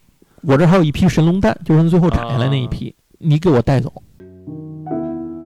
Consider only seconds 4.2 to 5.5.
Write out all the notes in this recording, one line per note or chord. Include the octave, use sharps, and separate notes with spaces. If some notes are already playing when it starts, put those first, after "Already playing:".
Already playing: F#2
D#3
F#5
E2 E4 E5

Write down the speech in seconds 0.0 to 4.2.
我这还有一批神龙蛋，就是最后产下来那一批，你给我带走，